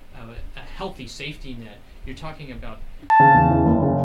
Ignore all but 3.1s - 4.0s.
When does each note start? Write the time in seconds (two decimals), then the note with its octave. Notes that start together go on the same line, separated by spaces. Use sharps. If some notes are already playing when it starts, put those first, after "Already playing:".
Already playing: A5
3.20 C#3
3.34 E2
3.50 E3
3.65 F#1
3.82 C#3